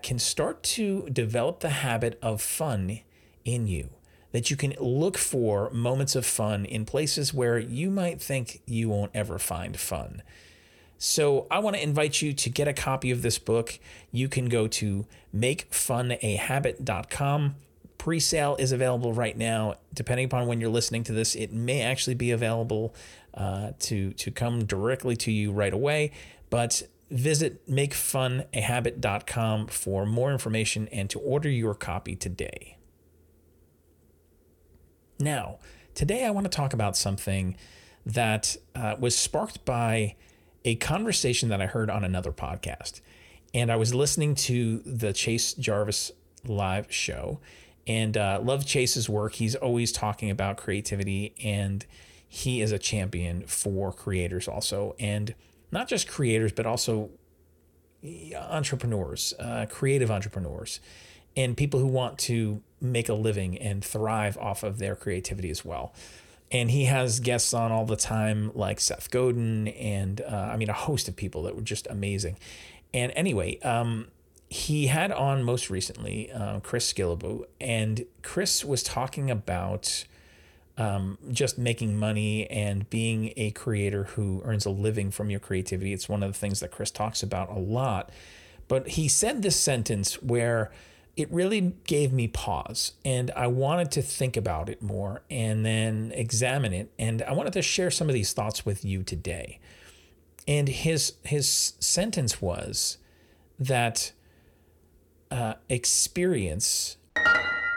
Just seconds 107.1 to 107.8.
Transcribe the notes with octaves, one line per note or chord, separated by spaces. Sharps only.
A#6
F6
B6